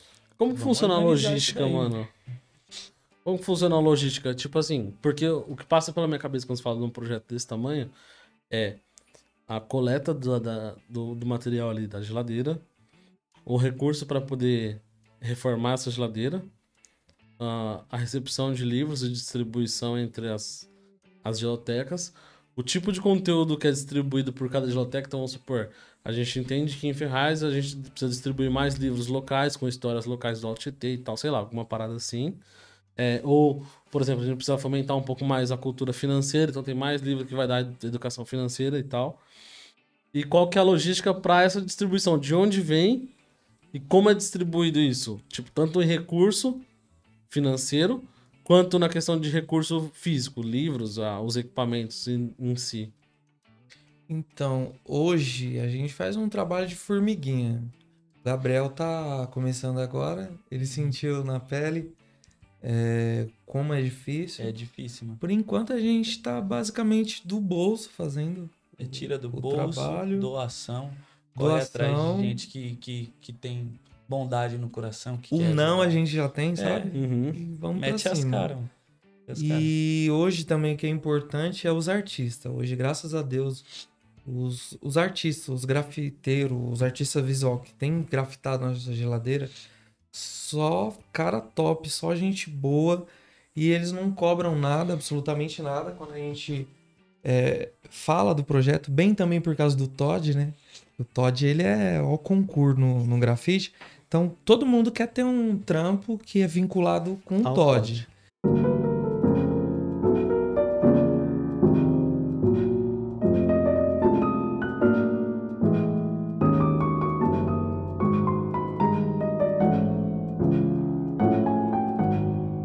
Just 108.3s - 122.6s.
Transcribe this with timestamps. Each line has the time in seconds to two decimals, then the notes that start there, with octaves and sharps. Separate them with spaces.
108.44 A1 G2 D3 F#3 A#3 A#4
108.64 B4
108.84 A#4
109.03 A4
109.23 F2 C#3 F3 A3 A#4
109.50 A#4
110.03 B1 B2 F#3 B3 E4 A4
110.30 A#4
110.56 D5
110.82 E2 C#3 F3 A#3 D5
111.62 F2 C3 D#3 G#3
112.42 B1 A#2 F#3
113.21 F1 F2 C3 F3 A3 D#5
113.49 D#5
113.65 D5
113.76 D#5
114.01 C#2 C3 F3 A3 D4 A5
114.22 D#6
114.62 F#6
114.81 A2 F#3 A#3 D4 F6
115.61 A2 E3 G#3
116.41 D#2 D#3 G#3 C#4 D#6
116.60 D6
116.81 C#6
117.01 C#6
117.21 F#1 F#2 D#3 G3 A#3 A5
117.48 D#6
118.00 G#2 D#3 F#3 C#6
118.27 C6
118.54 B5
118.80 G2 D#3 G#3 A#5
119.21 D#5
119.40 D5
119.60 A1 G#2 E3 A3 C#4 F#5
120.39 C#2 C#3 E3
121.20 A2 F3 A3 C#4 E4 F#5
121.46 G#5
121.73 G5
121.99 G#1 F#2 D#3 F#5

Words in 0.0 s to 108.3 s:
Como funciona a logística, mano? Como funciona a logística? Tipo assim, porque o que passa pela minha cabeça quando você fala de um projeto desse tamanho é a coleta do, da- do, do material ali da geladeira, o recurso para poder reformar essa geladeira, a, a recepção de livros e distribuição entre as, as gelotecas, o tipo de conteúdo que é distribuído por cada geloteca, então vamos supor, a gente entende que em Ferraz a gente precisa distribuir mais livros locais, com histórias locais do Tietê e tal, sei lá, alguma parada assim. É, ou, por exemplo, a gente precisa fomentar um pouco mais a cultura financeira, então tem mais livro que vai dar educação financeira e tal. E qual que é a logística para essa distribuição? De onde vem e como é distribuído isso? Tipo, tanto em recurso financeiro, quanto na questão de recurso físico, livros, ah, os equipamentos em, em si. Então, hoje a gente faz um trabalho de formiguinha. Gabriel tá começando agora, ele sentiu na pele é, como é difícil. É difícil, mano. Por enquanto a gente tá basicamente do bolso fazendo. É tira do o bolso, trabalho, doação, corre doação. atrás de gente que, que, que tem bondade no coração. Que O quer não ajudar. a gente já tem, sabe? Uhum. E vamos Mete pra as cima. caras, mano. Mete as caras. E hoje também o que é importante é os artistas. Hoje, graças a Deus, os, os artistas, os grafiteiros, os artistas visual que tem grafitado na nossa geladeira, só cara top, só gente boa. E eles não cobram nada, absolutamente nada, quando a gente é, fala do projeto, bem também por causa do Todd, né? O Todd, ele é o concurso no, no grafite. Então, todo mundo quer ter um trampo que é vinculado com o Todd. Todd.